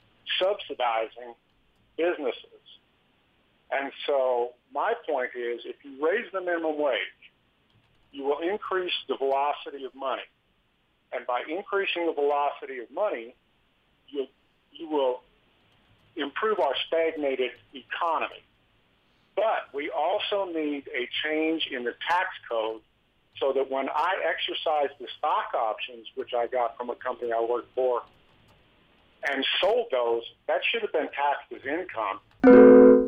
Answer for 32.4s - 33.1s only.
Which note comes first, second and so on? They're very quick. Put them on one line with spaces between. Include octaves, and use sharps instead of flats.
C4 B4 A3 F#4 A4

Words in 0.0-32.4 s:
subsidizing businesses. And so my point is if you raise the minimum wage, you will increase the velocity of money. And by increasing the velocity of money, you, you will improve our stagnated economy. But we also need a change in the tax code so that when I exercise the stock options, which I got from a company I worked for, and sold those, that should have been taxed as income